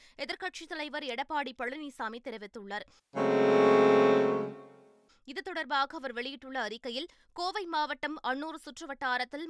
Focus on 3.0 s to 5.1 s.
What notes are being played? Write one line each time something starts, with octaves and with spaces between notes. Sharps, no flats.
C#3 F#3 G#3 A3 C4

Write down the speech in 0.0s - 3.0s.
எதிர்க்கட்சித் தலைவர் எடப்பாடி பழனிசாமி தெரிவித்துள்ளார்.